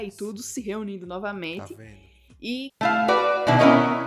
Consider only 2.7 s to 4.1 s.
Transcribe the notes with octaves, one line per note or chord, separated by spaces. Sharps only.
A3 E4 F5
F#4 B4 D5
B2 D#3 D4 E4
B3 C#4 E4 A#4 C#5 D#5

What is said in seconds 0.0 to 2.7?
aí, Nossa. tudo se reunindo Tá novamente. vendo? E